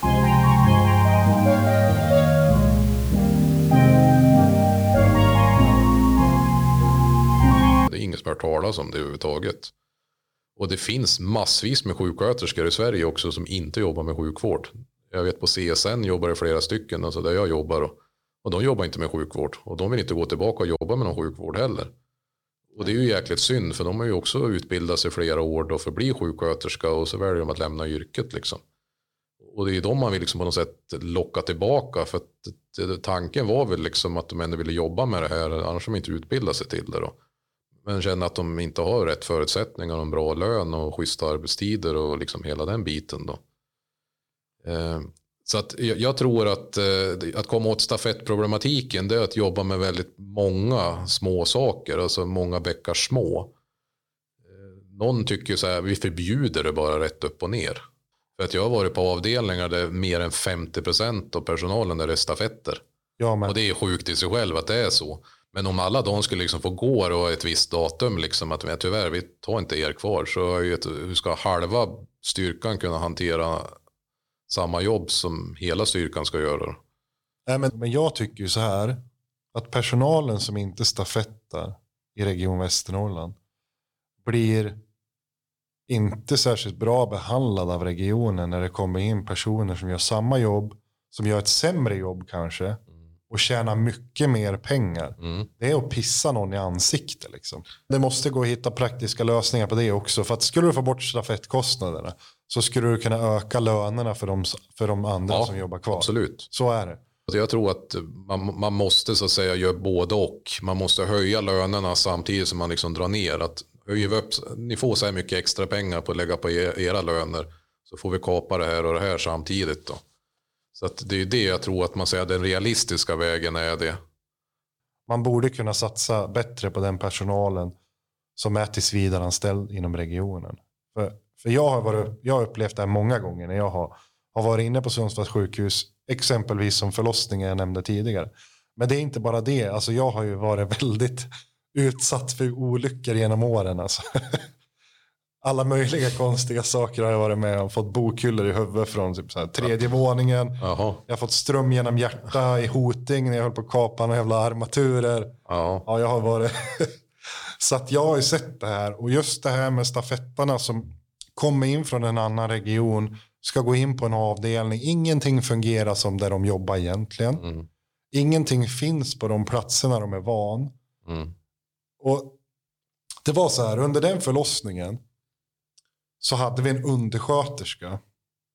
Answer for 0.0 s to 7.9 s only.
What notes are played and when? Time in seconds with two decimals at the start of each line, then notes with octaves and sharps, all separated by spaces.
0.02 C#2 C3 F3 G#3 G#5 C6
0.23 G5 A#5
0.44 A#5 C#6
0.64 G2 F3 G#3 G#5 C6
0.84 G5 A#5
1.05 D#5 G5
1.25 G#2 G3 A#3
1.36 G5
1.46 C#5 F5
1.60 F5
1.66 D#5 G5
1.87 F2 D#3 A#3 G5
1.95 F5
2.03 D#5
2.10 C#5 F5
2.49 C2 A#2 G#3
3.10 F2 D#3 G3 A#3
3.71 F2 C3 D#3 G#3 C4 D#5 G5
4.33 G2 G3 A#3
4.94 G#1 G#2 G3 A#3 C#5 F5
5.15 A#5 C#6
5.26 C#6
5.35 G#5 C6
5.56 A#1 A#2 G#3 C4 A#5 C#6
6.17 C#2 C3 F3 A#3 G#5 C6
6.79 C#2 C3 F3 A#3
7.31 C6
7.40 C2 A#2 F3 G#3 C4 G5 A#5
7.51 C#6
7.60 G#5 C6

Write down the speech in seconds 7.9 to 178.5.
Det är ingen som har hört talas om det överhuvudtaget. Och det finns massvis med sjuksköterskor i Sverige också som inte jobbar med sjukvård. Jag vet på CSN jobbar det flera stycken, alltså där jag jobbar. Och, och de jobbar inte med sjukvård. Och de vill inte gå tillbaka och jobba med någon sjukvård heller. Och det är ju jäkligt synd, för de har ju också utbildat sig flera år då för att bli sjuksköterska och så väljer de att lämna yrket liksom. Och det är ju de man vill liksom på något sätt locka tillbaka. För att tanken var väl liksom att de ändå ville jobba med det här, annars de inte utbildat sig till det då. Men känner att de inte har rätt förutsättningar och en bra lön och schyssta arbetstider och liksom hela den biten då. Så att jag tror att, eh, att komma åt stafettproblematiken det är att jobba med väldigt många små saker, alltså många bäckar små. Eh, någon tycker så här, vi förbjuder det bara rätt upp och ner. För att jag har varit på avdelningar där mer än 50% av personalen är stafetter. Ja, men... Och det är sjukt i sig själv att det är så. Men om alla de skulle liksom få gå då ett visst datum, liksom, att tyvärr vi tar inte er kvar, så hur ska halva styrkan kunna hantera samma jobb som hela styrkan ska göra? Nej, men, men jag tycker ju så här, att personalen som inte stafettar i Region Västernorrland blir inte särskilt bra behandlad av regionen när det kommer in personer som gör samma jobb, som gör ett sämre jobb kanske, och tjäna mycket mer pengar. Mm. Det är att pissa någon i ansiktet. Liksom. Det måste gå att hitta praktiska lösningar på det också. För att skulle du få bort stafettkostnaderna så skulle du kunna öka lönerna för de, för de andra Ja, som jobbar kvar. Absolut. Så är det. Alltså jag tror att man, man måste så att säga göra både och. Man måste höja lönerna samtidigt som man liksom drar ner. Att höjer vi upp, ni får så här mycket extra pengar på att lägga på er, era löner. Så får vi kapa det här och det här samtidigt. Då. Så att det är det jag tror att man säger den realistiska vägen är det. Man borde kunna satsa bättre på den personalen som är tillsvidareanställd inom regionen. För, för jag, har varit, jag har upplevt det här många gånger när jag har, har varit inne på Sundsvalls sjukhus, exempelvis som förlossningen jag nämnde tidigare. Men det är inte bara det, alltså jag har ju varit väldigt utsatt för olyckor genom åren. Alltså. Alla möjliga konstiga saker har jag varit med om. Fått bokhyllor i huvudet från typ så här, tredje våningen. Jaha. Jag har fått ström genom hjärta i Hoting när jag höll på att kapa några jävla armaturer. Ja, jag har varit... så att jag har ju sett det här. Och just det här med stafettarna som kommer in från en annan region, ska gå in på en avdelning. Ingenting fungerar som där de jobbar egentligen. Mm. Ingenting finns på de platserna de är van. Mm. Och det var så här, under den förlossningen så hade vi en undersköterska